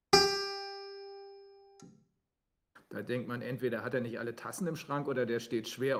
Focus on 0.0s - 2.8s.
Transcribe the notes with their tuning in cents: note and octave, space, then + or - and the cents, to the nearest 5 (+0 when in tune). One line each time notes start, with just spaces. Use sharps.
G4 +15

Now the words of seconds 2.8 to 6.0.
Da denkt man, entweder hat er nicht alle Tassen im Schrank oder der steht schwer